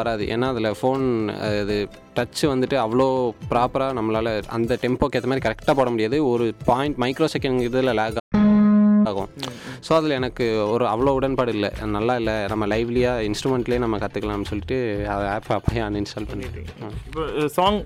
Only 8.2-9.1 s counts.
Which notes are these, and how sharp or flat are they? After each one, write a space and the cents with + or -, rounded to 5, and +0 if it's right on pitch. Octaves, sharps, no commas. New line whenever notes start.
G#3 +10